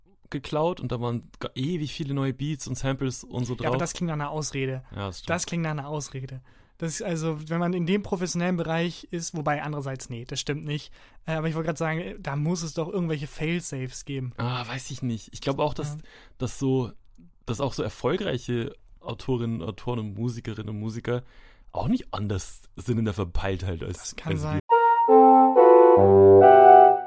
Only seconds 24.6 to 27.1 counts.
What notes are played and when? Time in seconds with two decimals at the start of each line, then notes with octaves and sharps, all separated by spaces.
24.71 A#4 A#5
25.09 C4 A4
25.56 F4 F#4 A4 B4
25.97 G2
26.41 B2 G4 E5 F#5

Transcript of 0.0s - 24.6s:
geklaut und da waren ewig viele neue Beats und Samples und so drauf? Ja, aber das klingt nach einer Ausrede. ja, das stimmt. Das klingt nach einer Ausrede. Das ist also, wenn man in dem professionellen Bereich ist, wobei andererseits, nee, das stimmt nicht. Äh, aber ich wollte gerade sagen, äh, da muss es doch irgendwelche Fail-Safes geben. Ah, weiß ich nicht. Ich glaube auch, dass, dass so, dass auch so erfolgreiche Autorinnen, Autoren und Musikerinnen und Musiker auch nicht anders sind in der Verpeiltheit als, Das kann als sein.